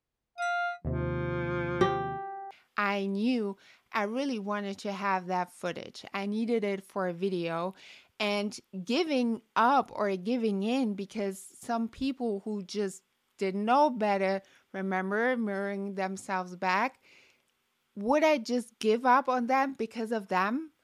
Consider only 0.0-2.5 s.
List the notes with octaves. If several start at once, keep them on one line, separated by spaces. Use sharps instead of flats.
F5 D#6 B6
D#2 C3 F3
G4